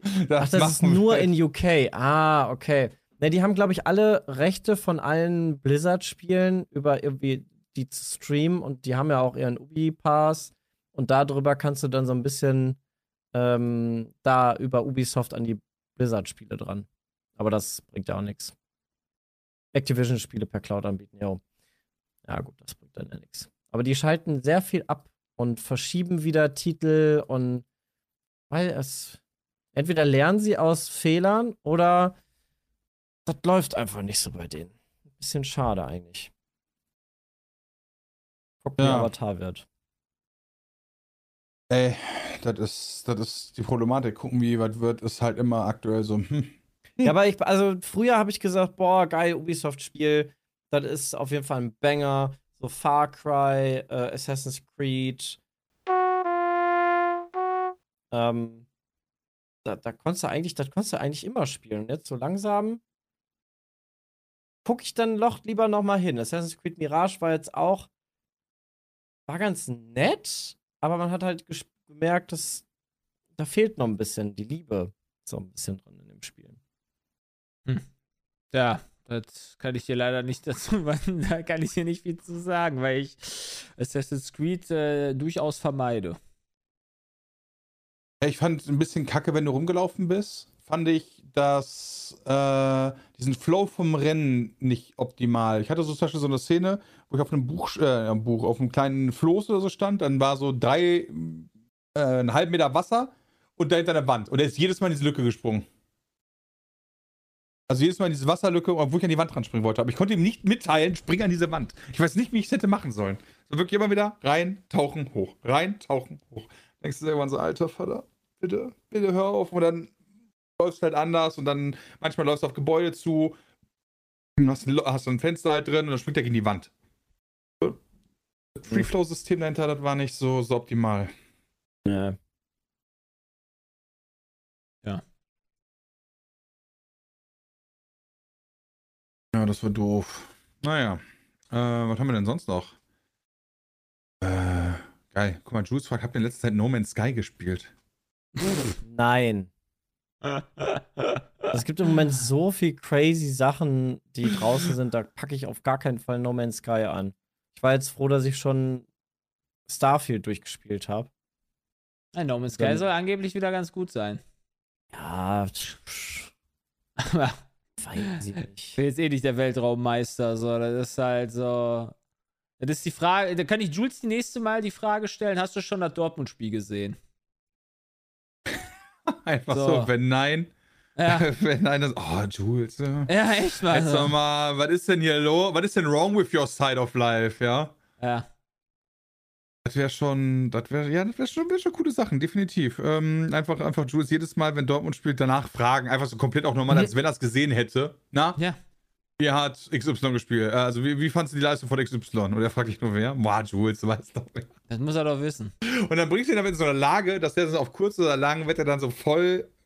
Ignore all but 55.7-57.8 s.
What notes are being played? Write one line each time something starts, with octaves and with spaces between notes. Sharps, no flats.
F#4
F4
F#4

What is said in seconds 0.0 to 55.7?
Ach, das ist wir. nur in UK. Ah, okay. Ne, die haben, glaube ich, alle Rechte von allen Blizzard-Spielen über irgendwie die zu streamen und die haben ja auch ihren Ubi-Pass und darüber kannst du dann so ein bisschen ähm, da über Ubisoft an die Blizzard-Spiele dran. Aber das bringt ja auch nichts. Activision-Spiele per Cloud anbieten, ja. Ja, gut, das bringt dann ja nichts. Aber die schalten sehr viel ab und verschieben wieder Titel und weil es entweder lernen sie aus Fehlern oder das läuft einfach nicht so bei denen. Ein bisschen schade eigentlich. Gucken, wie Ja. Avatar wird. Ey, das ist, das ist die Problematik. Gucken, wie was wird, ist halt immer aktuell so, hm. Ja, aber ich, also früher habe ich gesagt, boah, geil, Ubisoft-Spiel, das ist auf jeden Fall ein Banger. So Far Cry, äh, Assassin's Creed,